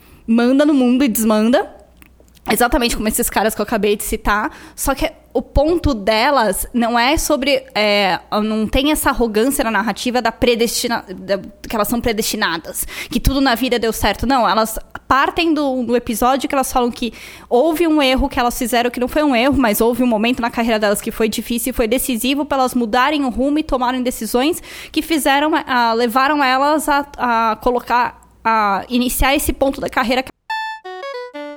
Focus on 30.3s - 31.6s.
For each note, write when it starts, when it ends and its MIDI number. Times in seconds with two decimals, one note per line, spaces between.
30.50 30.74 81
30.85 31.01 66
31.02 31.14 73
31.14 31.27 71
31.34 31.53 62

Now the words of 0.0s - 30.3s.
Manda no mundo e desmanda. Exatamente como esses caras que eu acabei de citar. Só que o ponto delas não é sobre. é, não tem essa arrogância na narrativa da predestina, da- que elas são predestinadas. Que tudo na vida deu certo. Não, elas partem do, do episódio que elas falam que houve um erro que elas fizeram que não foi um erro, mas houve um momento na carreira delas que foi difícil e foi decisivo para elas mudarem o rumo e tomarem decisões que fizeram, ah, levaram elas a, a colocar a iniciar esse ponto da carreira que